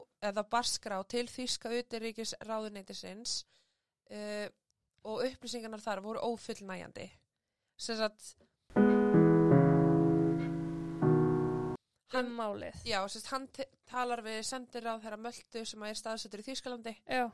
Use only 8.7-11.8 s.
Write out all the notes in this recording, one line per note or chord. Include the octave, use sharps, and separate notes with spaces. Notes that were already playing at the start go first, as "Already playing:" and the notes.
G#3 B3
E3 G#3
C#3 E3
B2 D#3